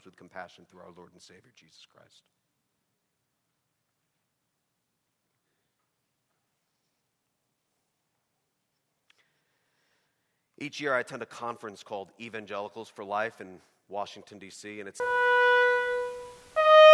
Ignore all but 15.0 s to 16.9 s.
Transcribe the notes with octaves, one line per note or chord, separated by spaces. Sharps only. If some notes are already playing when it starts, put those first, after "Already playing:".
Already playing: B4
D#5